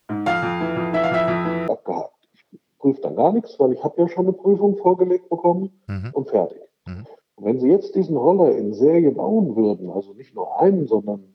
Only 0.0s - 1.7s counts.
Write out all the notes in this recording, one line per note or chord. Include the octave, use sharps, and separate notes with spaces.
G#2
F2 F5
F2
E3
F2
E3 E5
F5
F2 E5
F2
E3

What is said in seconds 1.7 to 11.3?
abgehakt. Ich prüfe dann gar nichts, weil ich habe ja schon eine Prüfung vorgelegt bekommen mhm. und fertig. Mhm. Und wenn Sie jetzt diesen Roller in Serie bauen würden, also nicht nur einen, sondern